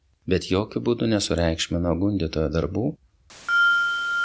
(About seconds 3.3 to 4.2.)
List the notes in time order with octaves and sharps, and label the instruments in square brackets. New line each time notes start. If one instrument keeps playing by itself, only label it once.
[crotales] F6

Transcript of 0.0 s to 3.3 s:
bet jokių būdų nesureikšmino gundytojo darbų